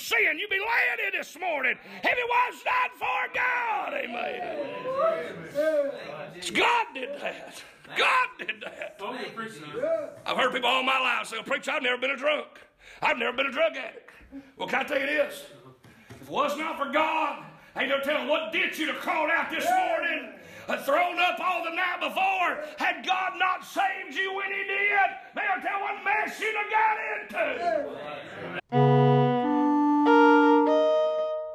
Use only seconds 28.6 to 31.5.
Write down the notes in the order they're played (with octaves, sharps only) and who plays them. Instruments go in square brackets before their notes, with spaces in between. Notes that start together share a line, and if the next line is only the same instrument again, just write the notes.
[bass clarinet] C#3 [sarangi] B3
[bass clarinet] D4
[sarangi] A#4
D#5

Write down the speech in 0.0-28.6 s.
sin you'd be laying in this morning if it was not for God. Amen. It's God did that. God did that. I've heard people all my life say, oh, Preacher, I've never been a drunk. I've never been a drug addict. Well, can I tell you this? If it was not for God, ain't no telling what ditch you'd have crawled out this morning and thrown up all the night before. Had God not saved you when He did, may I tell what mess you'd have got into.